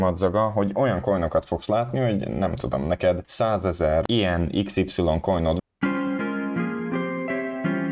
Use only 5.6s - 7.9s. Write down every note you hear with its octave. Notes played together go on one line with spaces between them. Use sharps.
G3 C#4 F4 C5
G#3 C#4 F4 A#4
F3 A#3 F4 G#4
C4 G4 C5
C4 G4 C#5 E5
E3 G3 C#4 F4 C5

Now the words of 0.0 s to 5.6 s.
madzaga, hogy olyan coinokat fogsz látni, hogy nem tudom, neked 100 ezer ilyen XY coinod